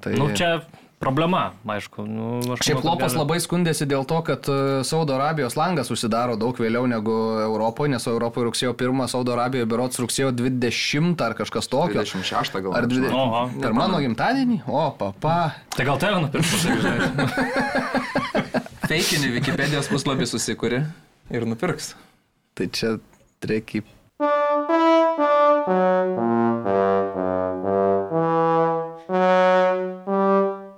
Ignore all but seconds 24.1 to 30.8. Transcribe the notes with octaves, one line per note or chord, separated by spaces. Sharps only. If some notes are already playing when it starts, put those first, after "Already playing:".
D4
E4
D4
F#3
A#2
G2
F#2
G2
E3
F#3
G3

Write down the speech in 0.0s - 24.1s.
Tai... Nu, čia problema, aišku. Nu, Šiaip Klopas gali- labai skundėsi dėl to, kad e, Saudo Arabijos langas užsidaro daug vėliau negu Europoje, nes Europoje rugsėjo 1, Saudo Arabijoje berots rugsėjo 20 ar kažkas tokio. 26 gal. Ar 20. Oho. Per mano gimtadienį? O, papa. Tai gal tave nupirkti, žinai. Feikinį Wikipedijos puslapį susikuri ir nupirks. Tai čia reikia